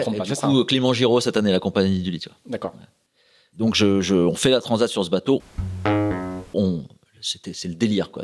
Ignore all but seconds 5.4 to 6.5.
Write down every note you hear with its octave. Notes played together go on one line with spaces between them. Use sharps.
F#2
G#2
F#2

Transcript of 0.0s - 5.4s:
Et pas, du ça, coup. Clément Giraud cette année, la compagnie du lit. D'accord. Donc je, je, on fait la transat sur ce bateau.